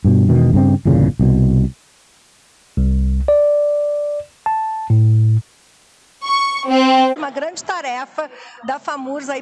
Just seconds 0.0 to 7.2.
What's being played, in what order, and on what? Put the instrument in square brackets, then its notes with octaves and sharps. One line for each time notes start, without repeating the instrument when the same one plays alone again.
[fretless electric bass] G2 B2
E1 B2 D#3
G2 C#3 C4
G1 E2 A#2 C#3
C2 B2
[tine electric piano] C2
D5
A5
A2
[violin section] C#6
C4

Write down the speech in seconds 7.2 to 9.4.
uma grande tarefa da FAMURS aí